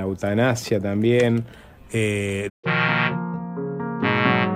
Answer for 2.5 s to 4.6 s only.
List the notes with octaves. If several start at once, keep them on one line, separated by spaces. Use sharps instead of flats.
B2 D#3 F3
A#3
F3
F3
C#3
A#3
G#2 B2
F#3